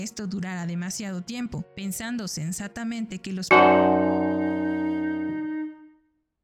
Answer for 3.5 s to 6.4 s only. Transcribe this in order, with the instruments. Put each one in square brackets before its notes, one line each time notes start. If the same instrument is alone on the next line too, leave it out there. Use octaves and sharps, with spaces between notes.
[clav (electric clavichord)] F#2 C5 F#5 [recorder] D#4 [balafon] F#4 [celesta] D5 G#5 A5